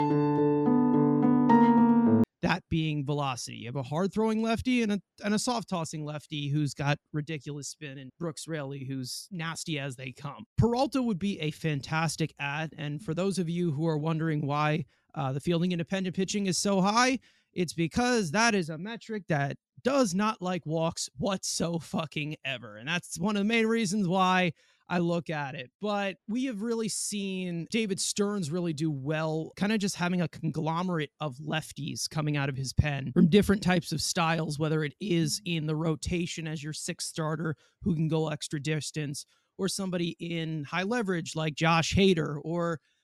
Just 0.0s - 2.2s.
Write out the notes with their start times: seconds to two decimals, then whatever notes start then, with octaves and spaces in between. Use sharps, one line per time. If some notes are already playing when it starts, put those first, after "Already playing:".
Already playing: D3 A5
0.10 D3
0.38 D3
0.66 B3
0.94 D3
1.22 B3
1.49 A#3 A#5
1.77 A#3
2.06 A2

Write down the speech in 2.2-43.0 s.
that being velocity. You have a hard throwing lefty and a, and a soft tossing lefty who's got ridiculous spin, and Brooks Raley, who's nasty as they come. Peralta would be a fantastic ad. And for those of you who are wondering why uh, the fielding independent pitching is so high, it's because that is a metric that does not like walks whatso fucking ever. And that's one of the main reasons why I look at it. But we have really seen David Stearns really do well, kind of just having a conglomerate of lefties coming out of his pen from different types of styles, whether it is in the rotation as your sixth starter who can go extra distance, or somebody in high leverage like Josh Hader, or